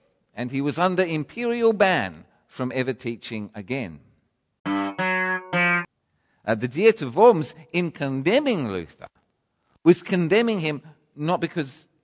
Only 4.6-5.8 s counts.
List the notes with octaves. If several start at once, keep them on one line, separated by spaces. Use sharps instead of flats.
G2
F#3
F3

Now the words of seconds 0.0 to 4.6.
and he was under imperial ban from ever teaching again.